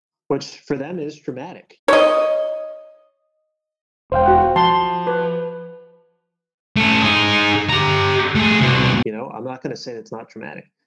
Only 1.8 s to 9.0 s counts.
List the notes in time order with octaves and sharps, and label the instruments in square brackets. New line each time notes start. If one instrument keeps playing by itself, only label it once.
[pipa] C#5 D#5
[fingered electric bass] E1 [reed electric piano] C5 F5 G5
[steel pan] F#4 F#5
[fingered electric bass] F3 [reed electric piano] A5 [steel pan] C6
[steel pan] B4
[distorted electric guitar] A3 C#4
D#4 G#4
G4 A#5
A3 G#4
C2 B2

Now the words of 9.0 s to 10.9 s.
You know, I'm not going to say it's not traumatic.